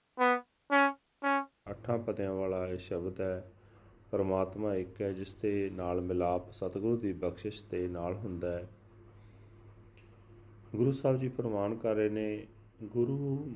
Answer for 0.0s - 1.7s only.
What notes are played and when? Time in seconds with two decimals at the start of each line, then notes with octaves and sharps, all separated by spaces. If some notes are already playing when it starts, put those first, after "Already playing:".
0.19 B3
0.71 C#4
1.23 C#4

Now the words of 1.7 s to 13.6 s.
ਅੱਠਾਂ ਪਦਿਆਂ ਵਾਲਾ ਇਹ ਸ਼ਬਦ ਹੈ, ਪਰਮਾਤਮਾ ਇੱਕ ਹੈ, ਜਿਸ ਦੇ ਨਾਲ ਮਿਲਾਪ ਸਤਿਗੁਰੂ ਦੀ ਬਖਸ਼ਿਸ਼ ਦੇ ਨਾਲ ਹੁੰਦਾ ਹੈ। ਗੁਰੂ ਸਾਹਿਬ ਜੀ ਪ੍ਰਮਾਣ ਕਰ ਰਹੇ ਨੇ ਗੁਰੂ